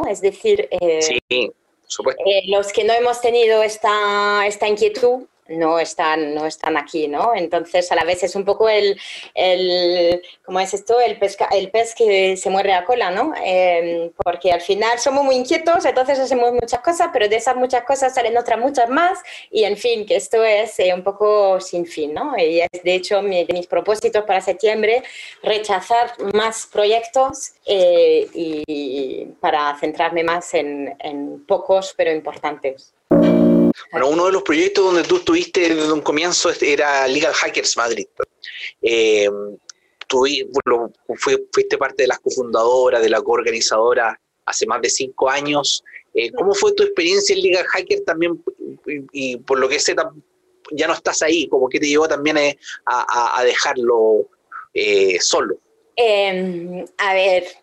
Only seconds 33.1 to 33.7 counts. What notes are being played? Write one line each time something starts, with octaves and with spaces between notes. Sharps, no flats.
F3 A#3 D4 C#5 D#5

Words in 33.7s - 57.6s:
Bueno, uno de los proyectos donde tú estuviste desde un comienzo era Legal Hackers Madrid. Eh, tú fuiste parte de las cofundadoras, de la coorganizadora hace más de cinco años. Eh, ¿Cómo fue tu experiencia en Legal Hackers también? Y, y, por lo que sé, ya no estás ahí, como que te llevó también a, a, a dejarlo eh, solo. Eh, a ver,